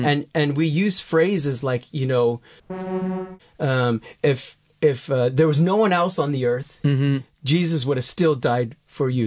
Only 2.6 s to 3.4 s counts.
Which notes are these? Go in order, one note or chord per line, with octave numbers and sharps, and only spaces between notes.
F#3
F#3
F#3